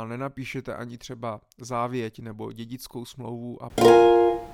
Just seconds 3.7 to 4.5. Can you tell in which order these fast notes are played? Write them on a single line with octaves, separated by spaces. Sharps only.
F5 F4 A#4 G#5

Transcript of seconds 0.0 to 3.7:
nenapíšete ani třeba závěť nebo dědickou smlouvu a